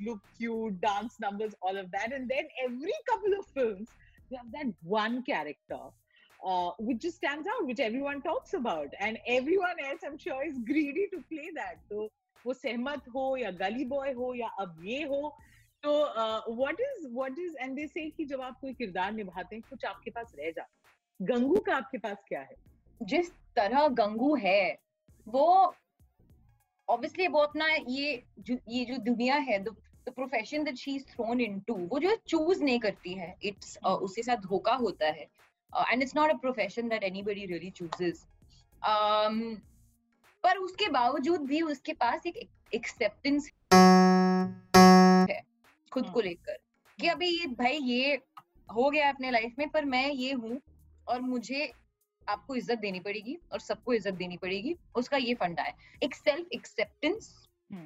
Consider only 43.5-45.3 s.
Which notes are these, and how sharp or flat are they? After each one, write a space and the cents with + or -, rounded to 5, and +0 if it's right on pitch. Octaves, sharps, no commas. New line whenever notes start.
F#3 +0
F#3 +0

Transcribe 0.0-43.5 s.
look cute, dance numbers, all of that, and then every couple of films, you have that one character. Uh, which just stands out, which everyone talks about, and everyone else, I'm sure, is greedy to play that. So, वो सहमत हो या गली boy हो या अब ये हो तो what is what is and they से कि जब आप कोई किरदार निभाते हैं कुछ आपके पास रह जाता है गंगू का आपके पास क्या है जिस तरह गंगू है वो ऑब्वियसली वो अपना ये जो ये जो दुनिया है the profession that she is thrown into वो जो चूज़ नहीं करती है इट्स uh, उसके साथ धोखा होता है। And it's not a profession that anybody really chooses पर उसके बावजूद भी उसके पास एक एक्सेप्टेंस